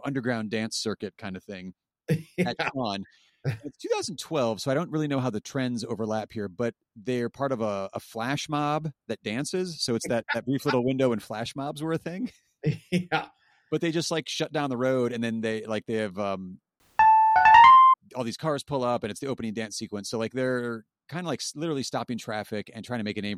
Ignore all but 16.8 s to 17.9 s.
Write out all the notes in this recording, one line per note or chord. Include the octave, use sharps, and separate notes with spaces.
A5
F#5
A5
A#5
C6